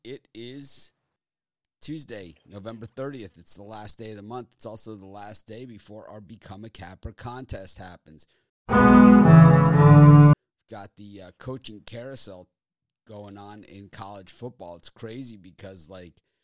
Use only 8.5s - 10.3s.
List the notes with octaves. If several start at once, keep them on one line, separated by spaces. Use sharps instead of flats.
B1 B2 G#3 B3
G#1 G#2 C#3 E3
A1 G#2 D3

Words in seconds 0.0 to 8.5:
It is Tuesday, November 30th. It's the last day of the month. It's also the last day before our Become a Capper contest happens.